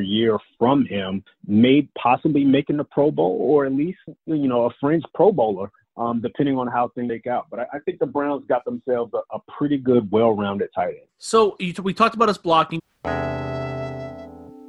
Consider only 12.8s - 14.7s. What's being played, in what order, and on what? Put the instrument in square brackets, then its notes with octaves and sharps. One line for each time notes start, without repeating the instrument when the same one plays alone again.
[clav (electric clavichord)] E2 G#3 [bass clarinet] C3 [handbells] C4 D4 A4 [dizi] E5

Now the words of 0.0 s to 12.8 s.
year from him, made possibly making the Pro Bowl or at least you know a fringe Pro Bowler um, depending on how things take out. But I, I think the Browns got themselves a, a pretty good, well-rounded tight end. So you, we talked about his blocking.